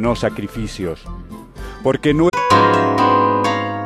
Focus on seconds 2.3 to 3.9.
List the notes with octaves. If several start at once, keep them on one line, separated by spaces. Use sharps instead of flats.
B4 C#5
G#2 F3 F#3 G#3 C#4 F4
E5
B3 C4 D4
C#5 F5 A#5 B5